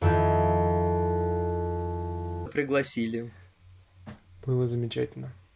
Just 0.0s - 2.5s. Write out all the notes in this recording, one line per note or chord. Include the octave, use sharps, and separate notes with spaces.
F2 D#3 E4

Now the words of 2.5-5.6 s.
пригласили. Было замечательно.